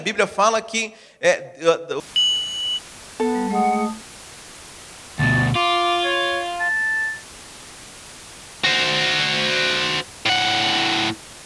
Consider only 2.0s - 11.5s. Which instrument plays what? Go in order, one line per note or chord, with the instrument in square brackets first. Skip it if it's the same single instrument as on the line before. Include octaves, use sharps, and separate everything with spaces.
[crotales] F#7
[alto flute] B3 [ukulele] A4
[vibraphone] G3
[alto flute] G#3 [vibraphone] A3 D#6 [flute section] F#5
[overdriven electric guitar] D2 B2 [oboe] A5
[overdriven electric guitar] F4 [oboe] D6
[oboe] C#5
A5
[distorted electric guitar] F#4 C5
A2 F#5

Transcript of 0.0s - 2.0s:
A Bíblia fala que é,